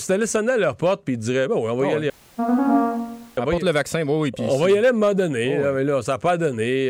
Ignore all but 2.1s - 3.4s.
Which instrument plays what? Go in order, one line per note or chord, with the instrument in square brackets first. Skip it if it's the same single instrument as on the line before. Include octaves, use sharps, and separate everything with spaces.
[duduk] A#3
B3
C#4
A#3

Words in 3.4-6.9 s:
On va y... le vaccin, bon, oui, On va y aller à un moment donné. là, mais là, ça n'a pas donné.